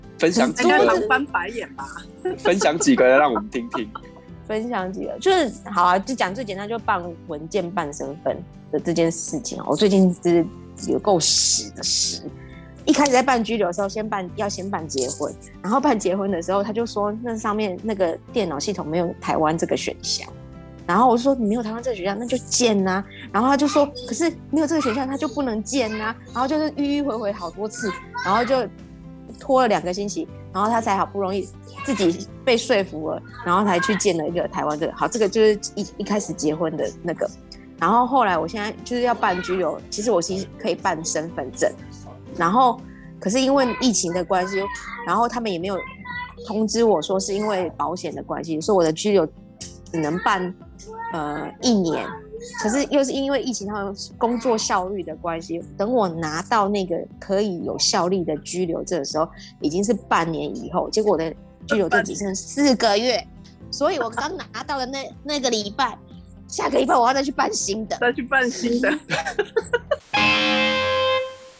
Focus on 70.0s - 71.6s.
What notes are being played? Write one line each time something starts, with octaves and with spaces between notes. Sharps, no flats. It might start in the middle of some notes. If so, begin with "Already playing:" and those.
C5 G#5